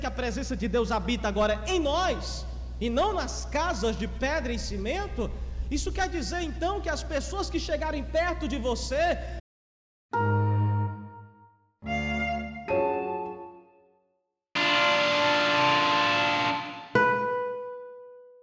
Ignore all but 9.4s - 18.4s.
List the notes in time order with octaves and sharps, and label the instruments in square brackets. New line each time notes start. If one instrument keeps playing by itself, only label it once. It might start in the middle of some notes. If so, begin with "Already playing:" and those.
[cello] G#2 [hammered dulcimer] A#4
[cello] D2 F5
[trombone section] F#2 F#4 [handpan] D4 F4 G#4 [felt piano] C#5 D#7 [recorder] A5
[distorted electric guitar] D4 F4
[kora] B4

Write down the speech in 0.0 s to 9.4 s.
que a presença de Deus habita agora em nós e não nas casas de pedra e cimento. Isso quer dizer então que as pessoas que chegarem perto de você